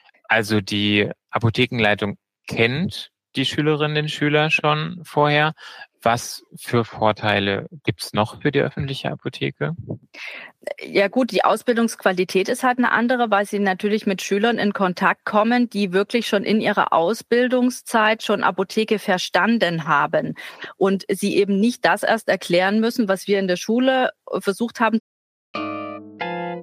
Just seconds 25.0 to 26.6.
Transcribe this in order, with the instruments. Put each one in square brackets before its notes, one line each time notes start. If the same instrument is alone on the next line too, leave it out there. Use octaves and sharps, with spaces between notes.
[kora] G#2 A3 [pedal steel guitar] D5 [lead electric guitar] D#5 F5
[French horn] F3 [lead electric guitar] B4 [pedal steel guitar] F5 G#5 A5